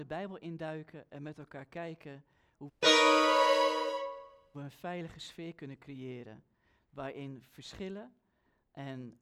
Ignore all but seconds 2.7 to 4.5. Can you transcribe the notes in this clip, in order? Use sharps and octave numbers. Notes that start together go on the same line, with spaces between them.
D#4 A#4 B4 C#5 B5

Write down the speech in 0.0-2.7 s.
de Bijbel induiken en met elkaar kijken hoe